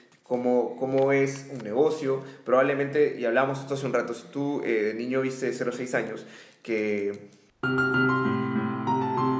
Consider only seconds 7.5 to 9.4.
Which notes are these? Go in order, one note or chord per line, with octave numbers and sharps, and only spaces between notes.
C3 F6
F6
C3 F6
C6
A2
A2
C3 A#5
A5
C3 C6